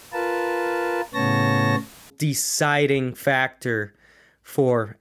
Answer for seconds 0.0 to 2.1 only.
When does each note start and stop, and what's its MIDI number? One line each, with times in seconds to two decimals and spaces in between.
0.13 1.01 65
0.13 1.01 70
0.13 1.01 71
0.13 1.01 81
1.14 1.76 45
1.14 1.76 49
1.14 1.76 59
1.14 1.76 73
1.14 1.76 81
1.14 1.76 94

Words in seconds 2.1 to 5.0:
deciding factor for